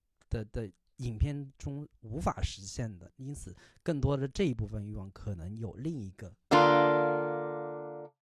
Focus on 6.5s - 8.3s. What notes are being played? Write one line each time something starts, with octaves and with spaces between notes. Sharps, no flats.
D3 A#3 D4 F4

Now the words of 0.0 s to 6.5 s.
的的影片中无法实现的，因此，更多的这一部分欲望可能有另一个